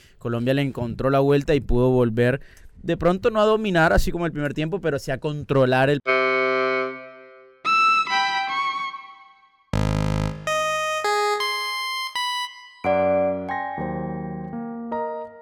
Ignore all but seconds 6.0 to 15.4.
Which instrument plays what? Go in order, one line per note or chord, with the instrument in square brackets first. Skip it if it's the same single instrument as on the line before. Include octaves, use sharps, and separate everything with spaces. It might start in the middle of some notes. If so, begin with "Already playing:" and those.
[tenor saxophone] C3
[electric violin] E6
G5 B5
C#6
[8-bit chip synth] G#1
D#5
G#4
C6
B5
[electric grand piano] F#2 [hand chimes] D5 F#5 D7
[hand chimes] G5 [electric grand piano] G#5 C6 A#6
[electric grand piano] D#2 F#3 C5
A#3
A#4 D#5 A#5